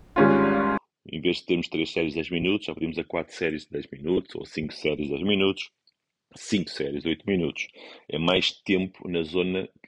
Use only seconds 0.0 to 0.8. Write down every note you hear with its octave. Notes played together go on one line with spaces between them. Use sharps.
G#1 G#2 G3 C#4 F4